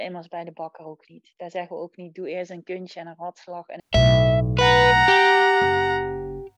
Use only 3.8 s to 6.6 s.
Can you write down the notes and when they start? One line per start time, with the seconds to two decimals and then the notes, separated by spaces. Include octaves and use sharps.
3.94 B1 A2 E5
4.59 B4 F#5 A#5
5.08 G4
5.61 F#1